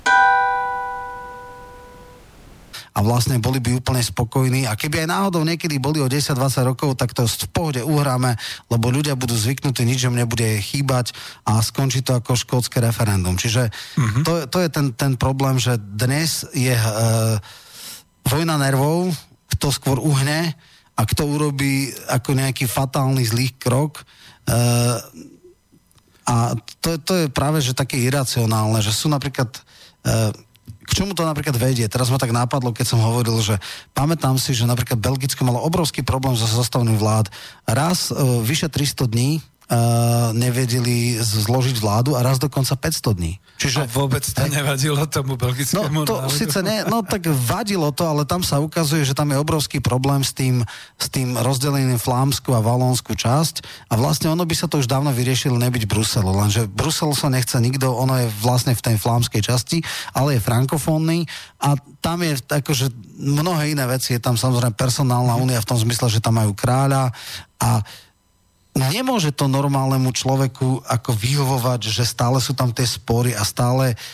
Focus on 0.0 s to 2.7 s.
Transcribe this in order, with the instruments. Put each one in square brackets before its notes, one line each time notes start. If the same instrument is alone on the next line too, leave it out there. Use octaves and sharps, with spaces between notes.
[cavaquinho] B4 G5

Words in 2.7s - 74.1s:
a vlastne boli by úplne spokojní. A keby aj náhodou niekedy boli o 10, 20 rokov, tak to v pohode uhráme, lebo ľudia budú zvyknutí, nič im nebude chýbať a skončí to ako škótske referendum. Čiže mm-hmm. to, to je ten, ten problém, že dnes je e, vojna nervov, kto skôr uhne, a kto urobí ako nejaký fatálny zlý krok. E, a to, to je práve, že také iracionálne, že sú napríklad... E, k čomu to napríklad vedie? Teraz ma tak nápadlo, keď som hovoril, že pamätám si, že napríklad Belgicko malo obrovský problém so zostavným vlád. Raz e, vyše 300 dní uh, nevedeli zložiť vládu a raz dokonca 500 dní. Čiže, a vôbec to aj, nevadilo tomu belgickému No to národu. síce ne, no tak vadilo to, ale tam sa ukazuje, že tam je obrovský problém s tým, s tým rozdelením Flámsku a Valónsku časť a vlastne ono by sa to už dávno vyriešilo nebyť Bruselu, lenže Brusel sa nechce nikto, ono je vlastne v tej flámskej časti, ale je frankofónny a tam je akože mnohé iné veci, je tam samozrejme personálna únia v tom zmysle, že tam majú kráľa a nemôže to normálnemu človeku ako vyhovovať, že stále sú tam tie spory a stále,